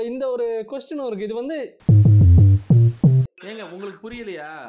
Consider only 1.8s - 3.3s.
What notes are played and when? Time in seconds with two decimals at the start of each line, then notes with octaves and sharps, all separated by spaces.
1.89 G#2
2.05 G#2
2.21 F2
2.38 G2
2.70 A#2
3.04 C3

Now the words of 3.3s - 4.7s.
ஏங்க உங்களுக்கு புரியலையா?